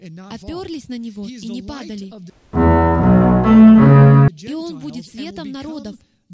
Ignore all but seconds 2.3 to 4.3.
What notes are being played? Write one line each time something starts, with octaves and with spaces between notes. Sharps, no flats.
E2
B1
A3
C#3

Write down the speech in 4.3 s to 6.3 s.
И Он будет светом народов